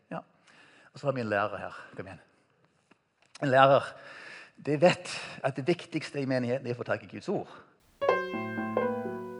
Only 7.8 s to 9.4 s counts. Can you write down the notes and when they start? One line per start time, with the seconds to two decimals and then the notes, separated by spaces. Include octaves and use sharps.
8.02 C#5
8.09 F#3 C5
8.33 A2
8.57 A2
8.77 C5
8.81 A#3 B4
9.05 F#3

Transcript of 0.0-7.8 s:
Ja. Og så har vi en lærer her. Kom igjen. En lærer De vet at det viktigste i menigheten er å få tak i Guds ord.